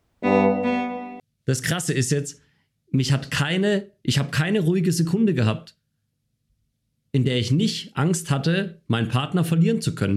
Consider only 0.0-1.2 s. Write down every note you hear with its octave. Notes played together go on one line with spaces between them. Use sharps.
G2 B3
B3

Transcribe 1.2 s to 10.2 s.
das Krasse ist jetzt, mich hat keine, ich habe keine ruhige Sekunde gehabt in der ich nicht Angst hatte, meinen Partner verlieren zu können.